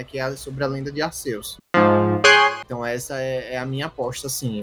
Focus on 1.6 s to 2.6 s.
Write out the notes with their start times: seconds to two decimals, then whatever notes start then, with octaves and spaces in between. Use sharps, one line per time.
1.74 G#2 F3
2.24 G#4 C#5 G5 G#5 C6 F#6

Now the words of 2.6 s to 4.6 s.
Então essa é, é a minha aposta, assim.